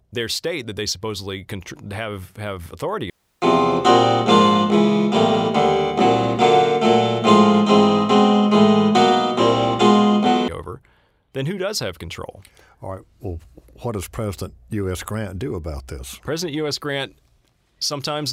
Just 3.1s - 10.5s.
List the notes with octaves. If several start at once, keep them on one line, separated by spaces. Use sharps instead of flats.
E2 C3 F3
A#2 G3 C4 D#4 F#4
G#2 F3 A#3 D4 F4
C#2 C#3 E3
B1 A2 E3 G3 A#3
D#2 D3 G3
C2 A#2 F#3
F#2 D3 F#3 A#3
A#2 F#3 A3
A2 F3 G#3 C#4 F4
G#2 E3 G#3 C4 D#4
B2 G#3 C4
A2 E3 G#3
B2 F#3 A#3 D#4 F#4
C2 A#2 G3 C4
B2 G#3 C#4 F4
B1 B2 F#3